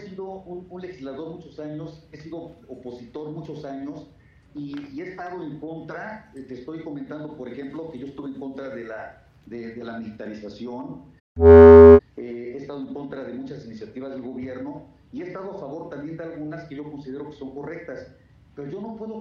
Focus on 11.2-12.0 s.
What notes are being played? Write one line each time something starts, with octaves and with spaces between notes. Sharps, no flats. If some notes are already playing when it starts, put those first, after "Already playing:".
E2